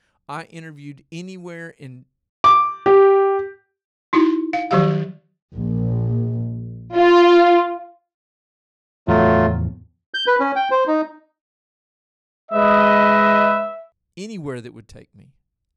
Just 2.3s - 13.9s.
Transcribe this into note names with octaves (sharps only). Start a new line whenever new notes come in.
D6
G4
D#4 E4 F#4
F5
D#3 F3 F#3 F#4 G4 F5
A#1
F4
E2 A2 F3 F#3 A3 F4
G6
B4
C#4
G5
C5
D#4
G#3 B4 D#5 E5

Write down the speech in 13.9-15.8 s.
anywhere that would take me.